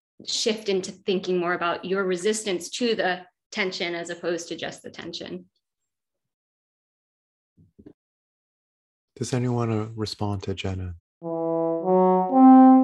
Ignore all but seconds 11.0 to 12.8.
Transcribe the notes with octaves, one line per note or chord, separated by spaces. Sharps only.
E3
F#3
C4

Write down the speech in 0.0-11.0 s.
shift into thinking more about your resistance to the tension as opposed to just the tension. Does anyone want to respond to Jenna?